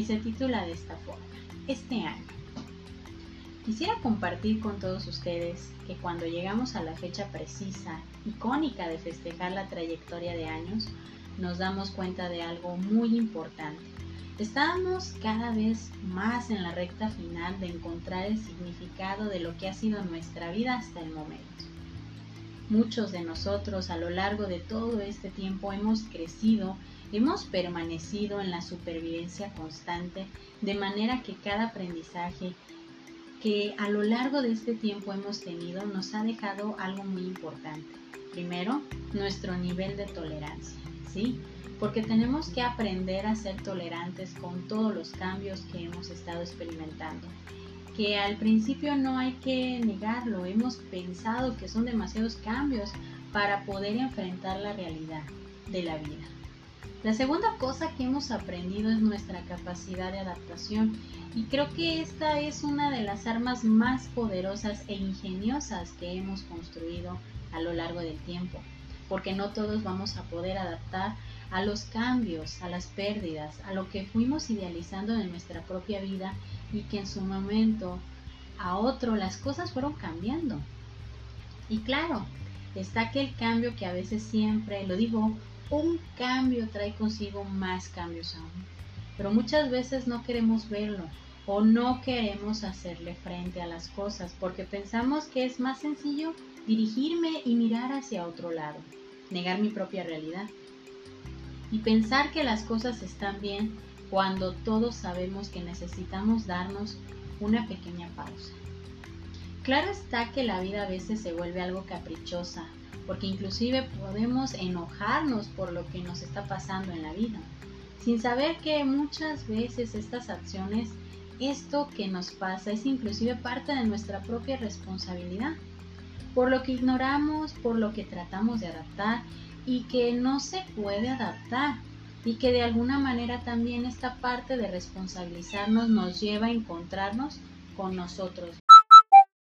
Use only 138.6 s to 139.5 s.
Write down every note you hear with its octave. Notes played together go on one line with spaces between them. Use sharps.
E6
E6
G5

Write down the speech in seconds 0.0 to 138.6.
se titula de esta forma, este año. Quisiera compartir con todos ustedes que cuando llegamos a la fecha precisa, icónica de festejar la trayectoria de años, nos damos cuenta de algo muy importante. Estamos cada vez más en la recta final de encontrar el significado de lo que ha sido nuestra vida hasta el momento. Muchos de nosotros a lo largo de todo este tiempo hemos crecido, hemos permanecido en la supervivencia constante, de manera que cada aprendizaje que a lo largo de este tiempo hemos tenido nos ha dejado algo muy importante. Primero, nuestro nivel de tolerancia. ¿sí? Porque tenemos que aprender a ser tolerantes con todos los cambios que hemos estado experimentando. Que al principio no hay que negarlo, hemos pensado que son demasiados cambios para poder enfrentar la realidad de la vida. La segunda cosa que hemos aprendido es nuestra capacidad de adaptación y creo que esta es una de las armas más poderosas e ingeniosas que hemos construido a lo largo del tiempo porque no todos vamos a poder adaptar a los cambios, a las pérdidas, a lo que fuimos idealizando en nuestra propia vida y que en su momento a otro las cosas fueron cambiando. Y claro, está aquel cambio que a veces siempre, lo digo, un cambio trae consigo más cambios aún. Pero muchas veces no queremos verlo o no queremos hacerle frente a las cosas porque pensamos que es más sencillo dirigirme y mirar hacia otro lado negar mi propia realidad y pensar que las cosas están bien cuando todos sabemos que necesitamos darnos una pequeña pausa. Claro está que la vida a veces se vuelve algo caprichosa, porque inclusive podemos enojarnos por lo que nos está pasando en la vida, sin saber que muchas veces estas acciones, esto que nos pasa es inclusive parte de nuestra propia responsabilidad por lo que ignoramos, por lo que tratamos de adaptar y que no se puede adaptar y que de alguna manera también esta parte de responsabilizarnos nos lleva a encontrarnos con nosotros